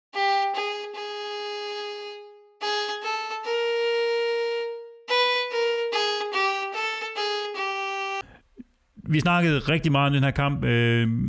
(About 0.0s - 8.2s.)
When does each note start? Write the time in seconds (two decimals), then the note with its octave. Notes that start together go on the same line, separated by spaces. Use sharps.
0.14 G4
0.55 G#4
0.96 G#4
2.61 G#4
3.03 A4
3.44 A#4
5.09 B4
5.51 A#4
5.92 G#4
6.33 G4
6.74 A4
7.16 G#4
7.56 G4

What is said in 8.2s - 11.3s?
Vi snakkede rigtig meget om den her kamp, øh,